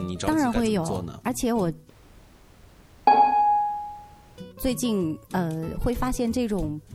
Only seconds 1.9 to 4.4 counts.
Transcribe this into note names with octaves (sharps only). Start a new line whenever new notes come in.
G#5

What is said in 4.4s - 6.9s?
最近呃会发现这种。